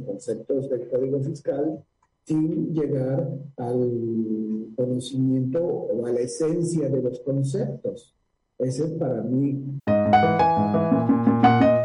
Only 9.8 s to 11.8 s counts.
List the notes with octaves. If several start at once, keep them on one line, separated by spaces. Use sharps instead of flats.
G#2 D#5
G#2
F#5
E3
E3 G#5
G#2
E3
A#2
A#2
A#2
A#2 F#5
A#2 D#5